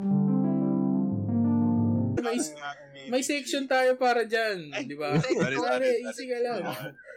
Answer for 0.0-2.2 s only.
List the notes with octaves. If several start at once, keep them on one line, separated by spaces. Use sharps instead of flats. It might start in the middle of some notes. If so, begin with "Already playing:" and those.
Already playing: G3
D3
C4
E4
G3
D3
F3
G#2
A#3
D4
F3
G#2
C3